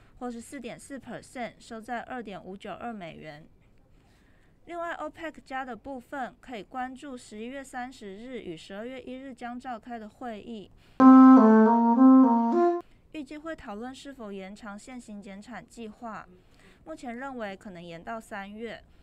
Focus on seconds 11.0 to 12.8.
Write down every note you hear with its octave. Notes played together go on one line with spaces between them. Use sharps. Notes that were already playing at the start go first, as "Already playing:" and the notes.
Already playing: C4
A3
A#3
C4
A#3
F4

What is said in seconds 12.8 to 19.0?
预计会讨论是否延长现行减产计划，目前认为可能延到三月，